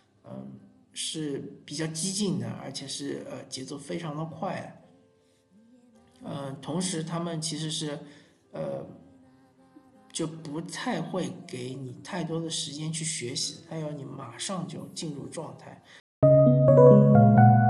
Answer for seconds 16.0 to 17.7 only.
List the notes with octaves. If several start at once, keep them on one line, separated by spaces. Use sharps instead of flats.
C#3 D#5
B3
C#3 C#5
B4
G#3 C#5
A#2 F5
A#2 F#5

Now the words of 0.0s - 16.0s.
嗯，是比较激进的，而且是呃节奏非常的快。嗯，同时他们其实是，呃，就不太会给你太多的时间去学习，他要你马上就进入状态，